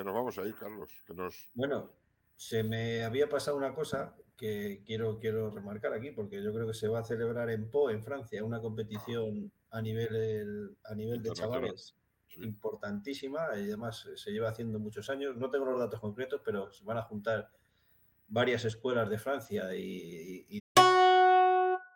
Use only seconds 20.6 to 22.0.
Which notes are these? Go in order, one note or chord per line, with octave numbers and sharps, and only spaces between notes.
F#4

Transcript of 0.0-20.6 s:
nos vamos a ir, Carlos. Que nos... Bueno, se me había pasado una cosa que quiero, quiero remarcar aquí, porque yo creo que se va a celebrar en Po, en Francia, una competición a nivel, a nivel de chavales importantísima y además se lleva haciendo muchos años. No tengo los datos concretos, pero se van a juntar varias escuelas de Francia y,